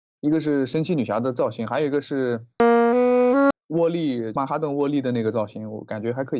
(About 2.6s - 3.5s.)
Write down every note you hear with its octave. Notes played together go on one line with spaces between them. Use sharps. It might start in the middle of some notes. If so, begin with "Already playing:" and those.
Already playing: A#3
B3
C#4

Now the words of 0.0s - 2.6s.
一个是神奇女侠的造型，还有一个是